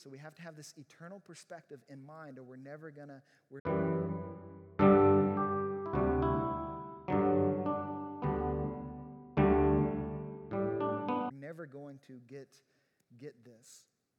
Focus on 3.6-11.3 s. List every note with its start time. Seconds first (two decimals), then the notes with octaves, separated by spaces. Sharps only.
3.65 F#2 E3 G3 B4
4.79 G2 D3 G3 A4
5.37 G4
5.86 E4
5.93 D2 C3 G3 F#4
6.22 E4
7.08 G2 D3 F#3
7.66 D4
8.22 D2 D3 G3 B3
9.37 D2 D3 G3 A3
10.51 A2 G3
10.81 D4
11.09 B3